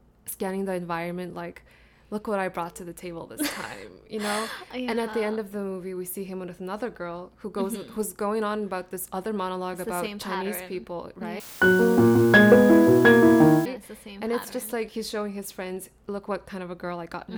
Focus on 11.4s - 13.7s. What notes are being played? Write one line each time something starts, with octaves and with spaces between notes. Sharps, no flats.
F#3 F#6
A#3
A#2
A#2
G#3 G#6
B3
E4
B2
A#3 G#6
E4
D#3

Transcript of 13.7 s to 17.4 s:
Yeah, it's the same and it's just like he's showing his friends, look what kind of a girl I got Mm-hmm.